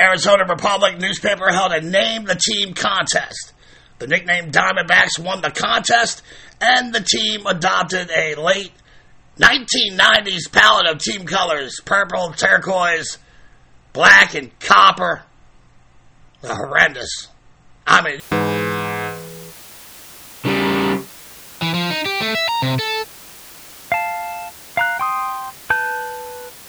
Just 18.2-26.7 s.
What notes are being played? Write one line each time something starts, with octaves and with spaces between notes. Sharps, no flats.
G#2 E3 G#4 B4
C#3 G3
E3
F3
D#4
G4
A3
E5
A#5
C3
A4
F5 A5
F5 A#5 F#6
G5 C6 D#6
B4 A5 G6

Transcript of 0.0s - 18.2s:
Arizona Republic newspaper held a name the team contest. The nickname Diamondbacks won the contest, and the team adopted a late 1990s palette of team colors purple, turquoise, black, and copper. horrendous. I mean,